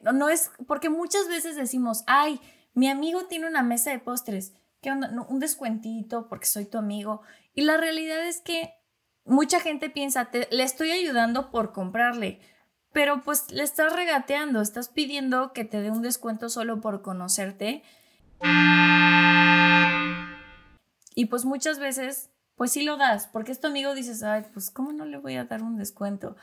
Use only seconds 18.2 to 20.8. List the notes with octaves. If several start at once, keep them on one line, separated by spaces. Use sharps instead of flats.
F3 D4